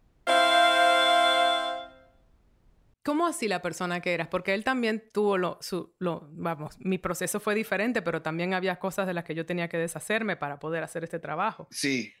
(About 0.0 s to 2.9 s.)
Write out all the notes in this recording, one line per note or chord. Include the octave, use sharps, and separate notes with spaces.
C4 E4 C5 F5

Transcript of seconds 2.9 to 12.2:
¿Cómo así la persona que eras? Porque él también tuvo lo, su, lo, vamos, mi proceso fue diferente, pero también había cosas de las que yo tenía que deshacerme para poder hacer este trabajo. Sí.